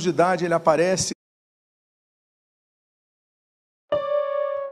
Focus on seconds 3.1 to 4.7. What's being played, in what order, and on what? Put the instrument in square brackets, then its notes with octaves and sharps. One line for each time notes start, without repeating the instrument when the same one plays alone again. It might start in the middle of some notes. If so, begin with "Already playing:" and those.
[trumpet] C#5 [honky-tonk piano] D5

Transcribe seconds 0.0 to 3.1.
de idade, ele aparece.